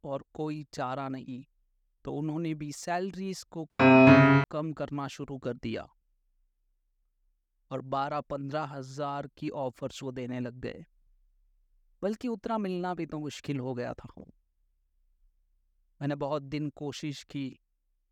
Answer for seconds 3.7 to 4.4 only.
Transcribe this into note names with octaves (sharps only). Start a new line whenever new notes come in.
C3
C#3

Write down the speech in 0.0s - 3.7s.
और कोई चारा नहीं। तो उन्होंने भी सैलरीज को